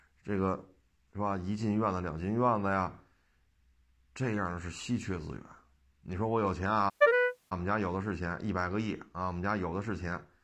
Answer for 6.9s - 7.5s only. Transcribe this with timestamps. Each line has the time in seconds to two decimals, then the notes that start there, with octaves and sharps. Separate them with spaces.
7.01 D5
7.07 A#4
7.12 B4